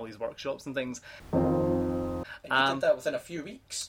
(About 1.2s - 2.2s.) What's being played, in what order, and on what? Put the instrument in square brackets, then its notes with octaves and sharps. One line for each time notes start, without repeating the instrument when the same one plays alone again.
[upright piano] F2 D#3 C4 F4